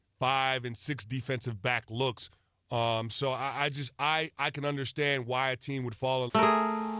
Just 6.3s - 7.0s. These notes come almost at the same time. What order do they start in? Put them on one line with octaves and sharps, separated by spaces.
A3 A#4 G#4